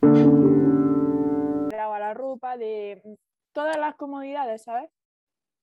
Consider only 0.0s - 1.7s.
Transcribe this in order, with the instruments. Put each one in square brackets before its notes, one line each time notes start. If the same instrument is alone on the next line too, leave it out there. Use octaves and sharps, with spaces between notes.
[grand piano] D3 [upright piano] A#3
[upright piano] C#4
G4
C#4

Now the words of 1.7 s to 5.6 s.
lava la ropa, de todas las comodidades, ¿sabes?